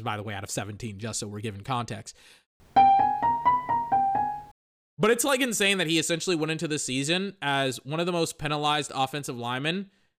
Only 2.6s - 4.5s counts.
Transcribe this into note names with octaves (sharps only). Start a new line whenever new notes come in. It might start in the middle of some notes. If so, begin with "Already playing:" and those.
G5
G#5
A#5
B5
A#5
G5
G#5